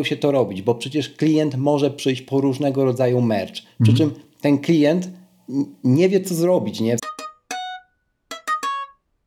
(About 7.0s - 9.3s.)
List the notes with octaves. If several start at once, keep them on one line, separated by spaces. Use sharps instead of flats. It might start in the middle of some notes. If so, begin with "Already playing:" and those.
D#5
D#5
F#5
E5
D#5
C#5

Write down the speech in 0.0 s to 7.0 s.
się to robić, bo przecież klient może przyjść po różnego rodzaju merch. Przy mhm. czym ten klient nie wie, co zrobić, nie? W